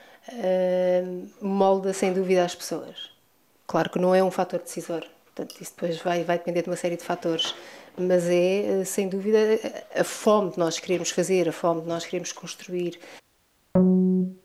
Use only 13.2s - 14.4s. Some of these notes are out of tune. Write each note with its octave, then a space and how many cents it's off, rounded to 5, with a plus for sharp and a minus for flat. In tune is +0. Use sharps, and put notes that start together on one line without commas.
F#3 +0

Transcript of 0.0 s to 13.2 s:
um, molda sem dúvida as pessoas. Claro que não é um fator decisor, portanto, isso depois vai, vai depender de uma série de fatores mas é, eh, sem dúvida, a fome de nós queremos fazer, a fome de nós queremos construir,